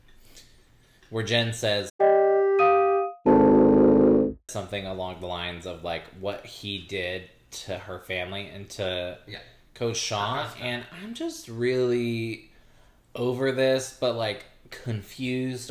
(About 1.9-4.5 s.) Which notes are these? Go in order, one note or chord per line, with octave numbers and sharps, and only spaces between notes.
G4 D5 D#5 G5
F5 D#6 D#7
G#1 D2 A5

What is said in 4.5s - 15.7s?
something along the lines of like what he did to her family and to yeah. Coach Shah, and I'm just really over this, but like confused